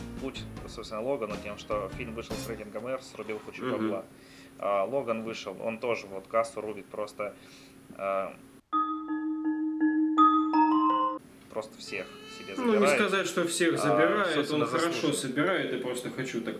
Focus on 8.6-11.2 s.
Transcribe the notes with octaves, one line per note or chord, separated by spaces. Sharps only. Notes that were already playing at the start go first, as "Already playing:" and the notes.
D#4 D#6
D#4
D#4
D#4
D#4 D#6
D#4 A#5
C6
C5 C6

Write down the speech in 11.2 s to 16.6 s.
просто всех себе забирает. Ну, не сказать, что всех а, забирает, а, он хорошо собирает, я просто хочу так